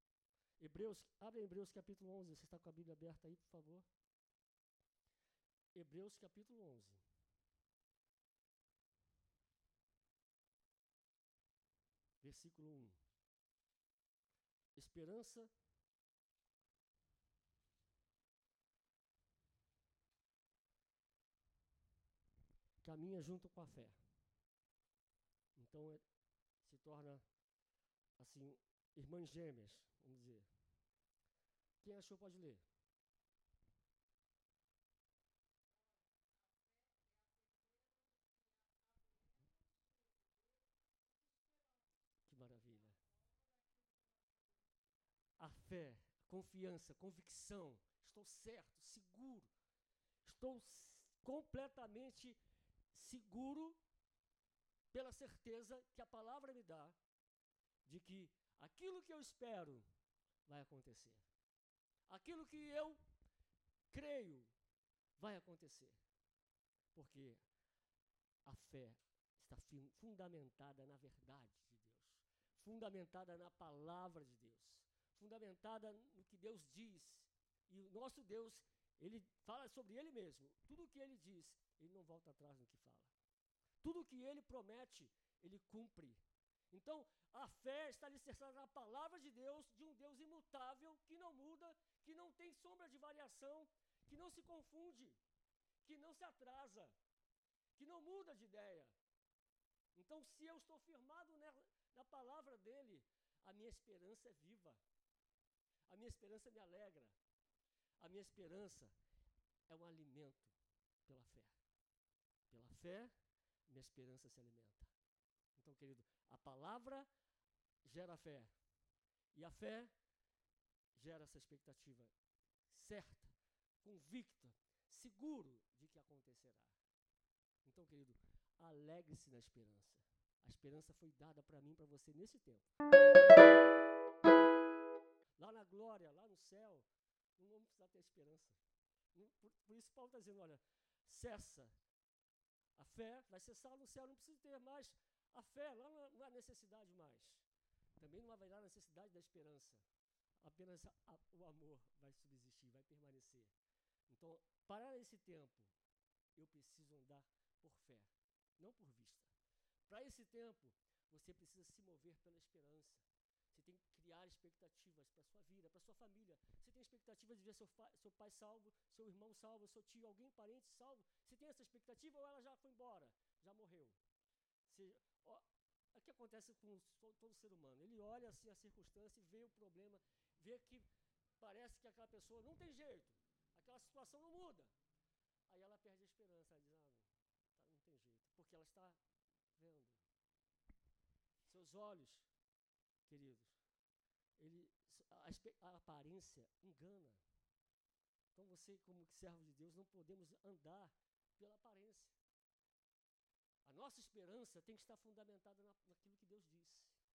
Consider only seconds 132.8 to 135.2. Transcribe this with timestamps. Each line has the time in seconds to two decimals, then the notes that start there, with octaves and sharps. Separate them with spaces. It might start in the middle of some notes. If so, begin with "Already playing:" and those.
Already playing: D4
132.92 C#5
133.15 C#5
133.30 E5
133.37 E4 G#4 B4 D5
134.24 E4 G#4 B4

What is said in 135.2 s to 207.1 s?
Lá na glória, lá no céu, não vamos precisar ter esperança. Por, por isso Paulo está dizendo, olha, cessa a fé vai cessar no céu, não precisa ter mais a fé, lá não há necessidade mais. Também não haverá necessidade da esperança. Apenas a, a, o amor vai subsistir, vai permanecer. Então, para esse tempo, eu preciso andar por fé, não por vista. Para esse tempo, você precisa se mover pela esperança. Você tem que criar expectativas para a sua vida, para a sua família. Você tem expectativa de ver seu, seu pai salvo, seu irmão salvo, seu tio, alguém parente salvo. Você tem essa expectativa ou ela já foi embora, já morreu? Você, ó, o que acontece com todo ser humano? Ele olha assim a circunstância e vê o problema, vê que parece que aquela pessoa não tem jeito, aquela situação não muda. Aí ela perde a esperança, ela diz, ah, tá, não tem jeito, porque ela está vendo. Seus olhos, queridos, ele, a, a aparência engana. Então você, como servo de Deus, não podemos andar pela aparência. A nossa esperança tem que estar fundamentada na, naquilo que Deus disse,